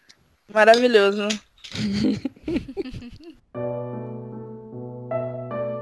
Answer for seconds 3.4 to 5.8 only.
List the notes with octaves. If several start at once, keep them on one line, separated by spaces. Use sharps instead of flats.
B2 D5
A3
A3
B2
B2 E5
A3 D5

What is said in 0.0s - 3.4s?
maravilhoso.